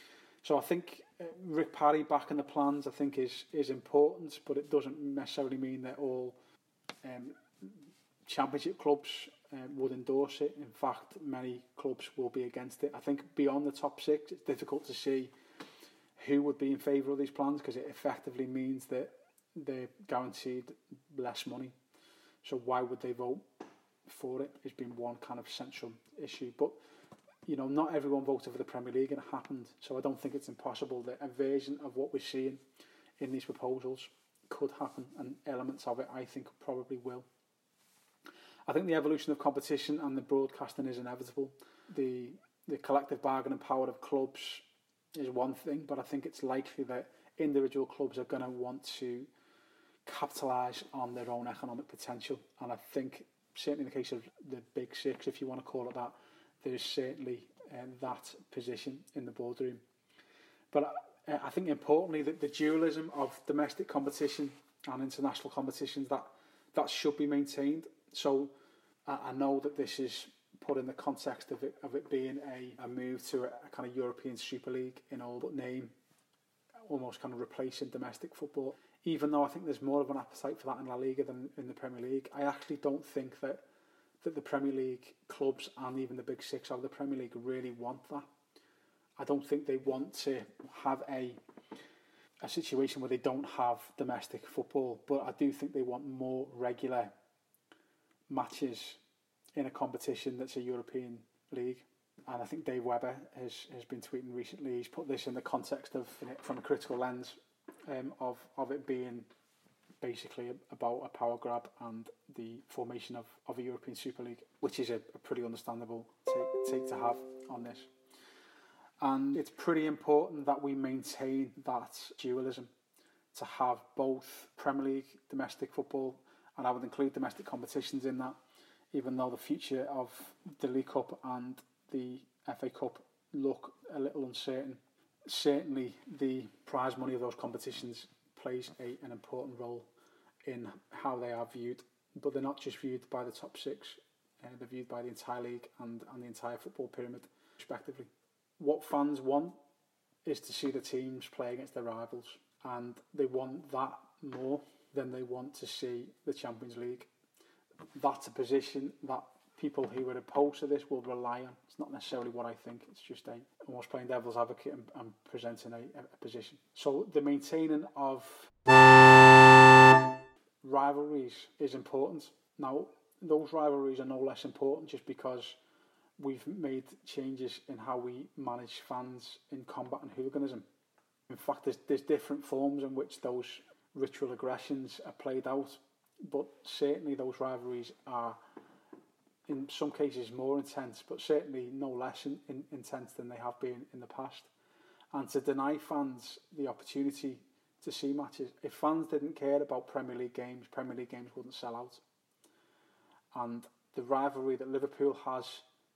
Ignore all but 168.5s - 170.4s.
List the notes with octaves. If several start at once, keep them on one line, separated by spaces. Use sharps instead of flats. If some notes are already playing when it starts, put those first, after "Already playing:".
C3 A5